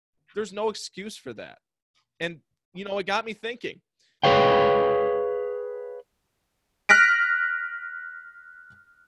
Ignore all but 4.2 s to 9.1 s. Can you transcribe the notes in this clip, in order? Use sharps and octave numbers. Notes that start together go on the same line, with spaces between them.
G#4 B4 C#5 F5 G5
F6 F#6 A#6 B6 D7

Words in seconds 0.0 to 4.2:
There's no excuse for that. And you know, it got me thinking.